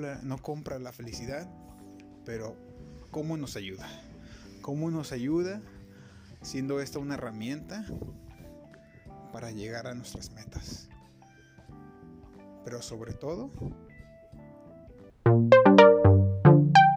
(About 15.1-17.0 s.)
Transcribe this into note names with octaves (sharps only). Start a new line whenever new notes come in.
A#2
C5
G3 D4
A#4 D5
G2
D3 F3
G5